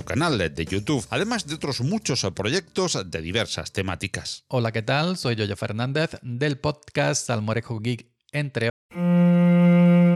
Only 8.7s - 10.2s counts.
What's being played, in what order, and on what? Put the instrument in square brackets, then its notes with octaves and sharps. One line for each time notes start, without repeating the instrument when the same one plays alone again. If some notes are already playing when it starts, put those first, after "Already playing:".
[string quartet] F3